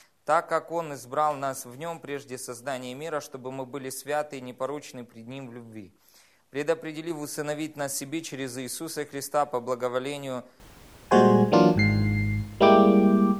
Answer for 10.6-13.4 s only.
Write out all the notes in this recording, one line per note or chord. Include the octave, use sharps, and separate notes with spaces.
A#2 G3 G#3 F#4 C5 G#5
E3 F#3 A#3 D4 F4
G#1 G#2 C7
G3 G#3 A#3 E4 G5 D6